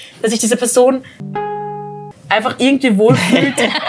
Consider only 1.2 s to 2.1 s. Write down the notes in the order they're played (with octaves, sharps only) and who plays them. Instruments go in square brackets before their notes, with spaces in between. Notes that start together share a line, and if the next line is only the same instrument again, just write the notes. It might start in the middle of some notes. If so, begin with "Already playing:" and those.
Already playing: [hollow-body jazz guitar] D3 G3
G#4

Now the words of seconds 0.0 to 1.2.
dass sich diese Person